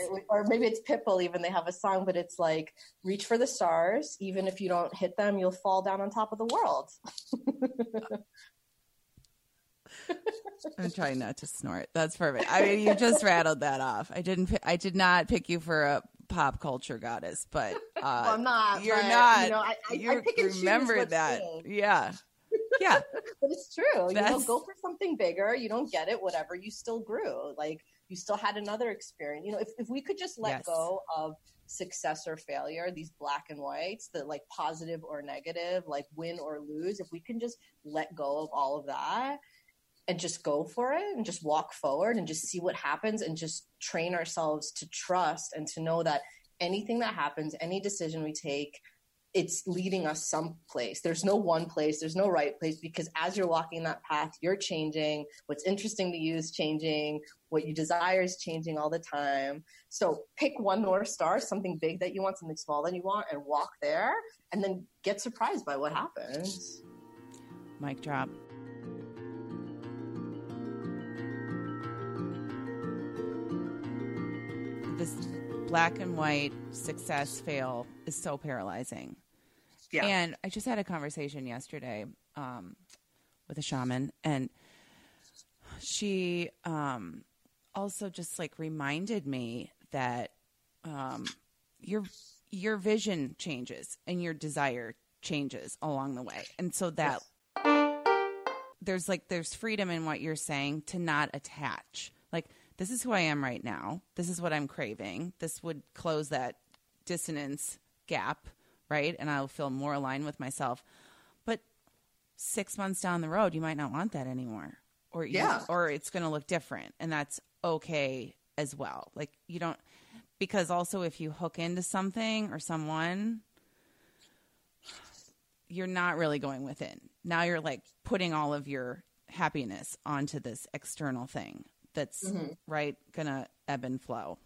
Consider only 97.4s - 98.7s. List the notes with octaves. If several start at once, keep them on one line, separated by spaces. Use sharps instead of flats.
G4
D4 A#4
G4 A#4
C5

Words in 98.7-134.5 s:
there's like there's freedom in what you're saying to not attach. Like this is who I am right now. This is what I'm craving. This would close that dissonance gap, right? And I'll feel more aligned with myself. But six months down the road, you might not want that anymore, or Yeah. or it's going to look different, and that's okay as well. Like you don't because also if you hook into something or someone, you're not really going within. Now you're like putting all of your happiness onto this external thing that's mm-hmm. right gonna ebb and flow.